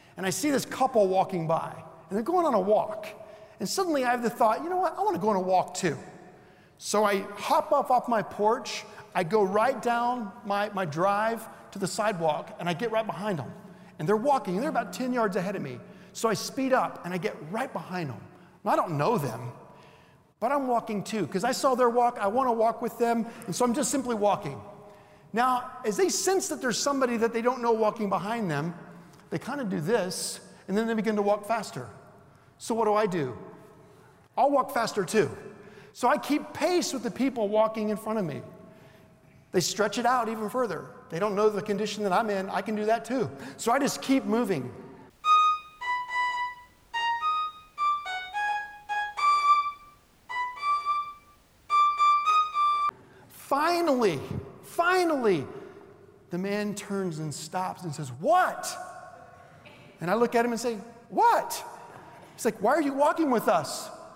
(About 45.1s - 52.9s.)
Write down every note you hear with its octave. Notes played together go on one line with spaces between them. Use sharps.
D#6
B5
B5
A#5
D#6
D6
F#5
G#5
G#5
D6
B5
D6
D6
D6
D#6
D6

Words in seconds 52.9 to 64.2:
Finally, finally, the man turns and stops and says, What? And I look at him and say, What? He's like, Why are you walking with us?